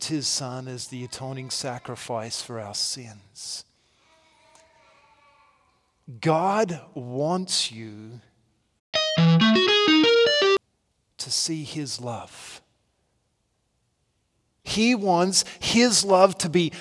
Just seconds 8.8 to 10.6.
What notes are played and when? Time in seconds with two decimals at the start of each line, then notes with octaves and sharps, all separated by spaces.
8.95 D#5
9.18 E3
9.41 A3
9.55 F#4
9.68 G#4
9.88 D#4
10.03 A#4
10.27 D5
10.42 G4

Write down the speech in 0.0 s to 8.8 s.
his son as the atoning sacrifice for our sins. God wants you